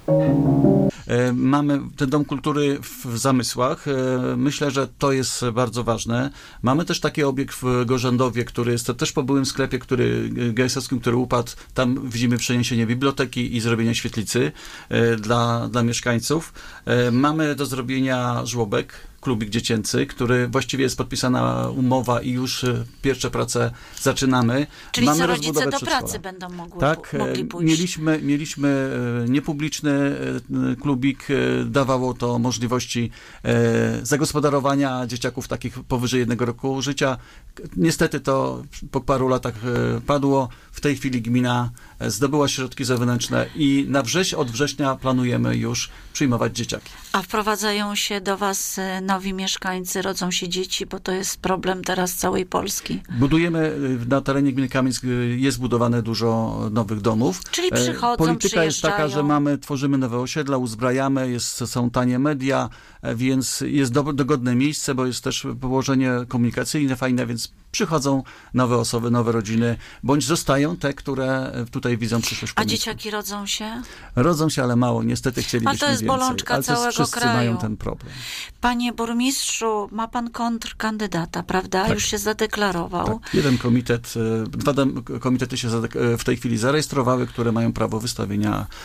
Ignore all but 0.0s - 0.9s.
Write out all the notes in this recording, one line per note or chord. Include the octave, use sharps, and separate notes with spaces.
D#3 C#5
C#2
C#2
G3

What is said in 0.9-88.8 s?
Mamy ten Dom Kultury w zamysłach. E, Myślę, że to jest bardzo ważne. Mamy też taki obiekt w Gorzędowie, który jest też po byłym sklepie, który GSS-owskim, który upadł. Tam widzimy przeniesienie biblioteki i zrobienie świetlicy e, dla, dla mieszkańców. E, Mamy do zrobienia żłobek, klubik dziecięcy, który właściwie jest podpisana umowa i już e, pierwsze prace zaczynamy. Czyli Mamy co rodzice do przedszkola. pracy będą mogły, Tak, mogli e, pójść. mieliśmy, mieliśmy e, niepubliczny klubik, dawało to możliwości zagospodarowania dzieciaków takich powyżej jednego roku życia. Niestety to po paru latach padło. W tej chwili gmina zdobyła środki zewnętrzne i na wrześń, od września planujemy już przyjmować dzieciaki. A wprowadzają się do was e, nowi mieszkańcy, rodzą się dzieci, bo to jest problem teraz całej Polski. Budujemy y, na terenie gminy Kamieńsk, y, jest budowane dużo nowych domów. Czyli E, przychodzą, Polityka jest taka, że mamy, tworzymy nowe osiedla, uzbrajamy, jest, są tanie media, e, więc jest do, dogodne miejsce, bo jest też położenie komunikacyjne fajne, więc przychodzą nowe osoby, nowe rodziny, bądź zostają te, które e, tutaj widzą przyszłość A dzieciaki rodzą się? Rodzą się, ale mało, niestety chcielibyśmy jest więcej. bolączka ale to całego wszyscy kraju. mają ten problem. Panie burmistrzu, ma pan kontrkandydata, prawda? Tak. Już się zadeklarował. Tak, jeden komitet, e, dwa komitety się e, w tej chwili zarejestrowały, które mają prawo wystawienia